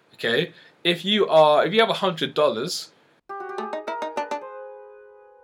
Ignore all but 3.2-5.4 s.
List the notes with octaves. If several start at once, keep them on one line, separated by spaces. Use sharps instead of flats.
G4
F#4
G4
A3 G#4
D#4
E4 A#4
D#4
D4 B4
D4
C5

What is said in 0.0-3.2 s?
Okay? If you are if you have $100